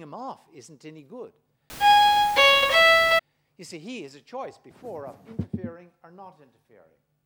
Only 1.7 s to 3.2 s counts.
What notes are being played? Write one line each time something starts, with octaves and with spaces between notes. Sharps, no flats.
G#5
C#5
E5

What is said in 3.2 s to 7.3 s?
You see, he has a choice before of interfering or not interfering.